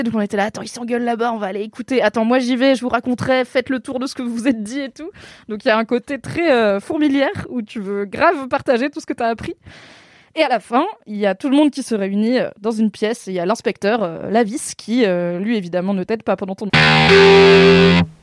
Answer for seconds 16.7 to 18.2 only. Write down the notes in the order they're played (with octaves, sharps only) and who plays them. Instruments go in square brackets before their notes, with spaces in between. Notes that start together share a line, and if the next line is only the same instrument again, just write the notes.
[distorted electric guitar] D#2
[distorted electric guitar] F2 [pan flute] G4